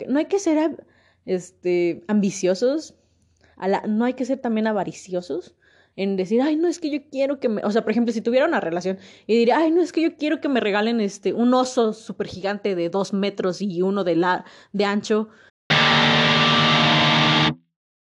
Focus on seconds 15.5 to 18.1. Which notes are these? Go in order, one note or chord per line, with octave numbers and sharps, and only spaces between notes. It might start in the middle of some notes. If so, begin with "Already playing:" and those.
D#2 D3